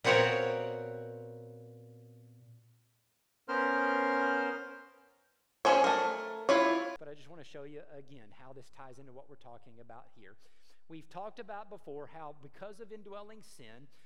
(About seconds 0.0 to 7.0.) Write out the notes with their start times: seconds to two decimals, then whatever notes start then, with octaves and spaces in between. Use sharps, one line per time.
0.04 A#2 B3 C4 F#4 A#4 C#5
3.48 B3 C#4 A#4 C5 C6 F6
5.65 C#4 D4 G#4 C5 C#5
5.84 A3 A#4
6.49 E4 F4 C#5